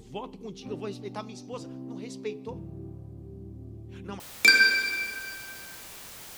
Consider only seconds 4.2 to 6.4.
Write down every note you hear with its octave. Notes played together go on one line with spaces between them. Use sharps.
G6 D7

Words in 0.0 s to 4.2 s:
voto contigo. Eu vou respeitar minha esposa. Não respeitou. Não,